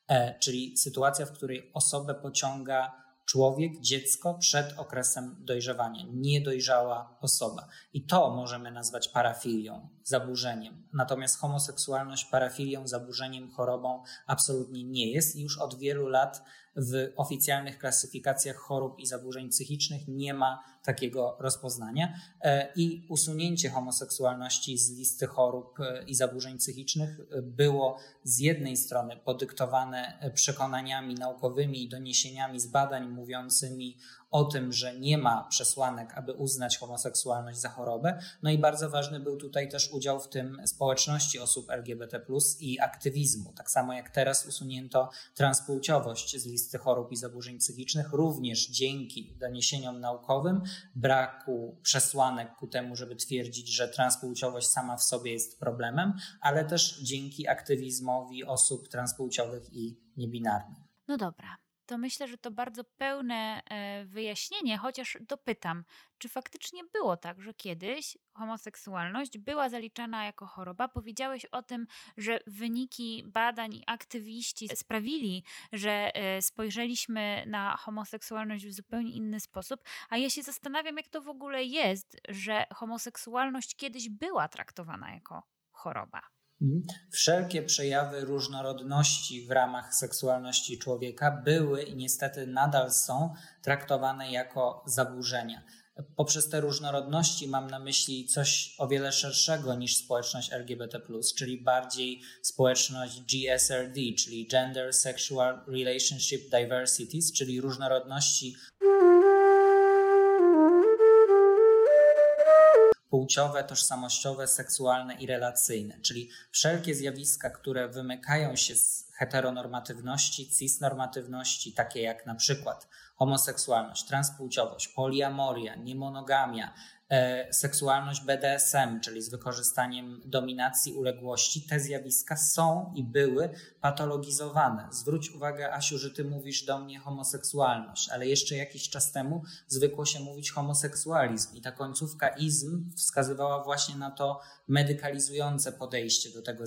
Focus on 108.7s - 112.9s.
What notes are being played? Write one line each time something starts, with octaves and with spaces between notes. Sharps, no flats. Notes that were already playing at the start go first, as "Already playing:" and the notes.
G4
F4
G4
F4
D#4
F4
A4
A4
G4
A4
D5
D5
D5
D#5
A4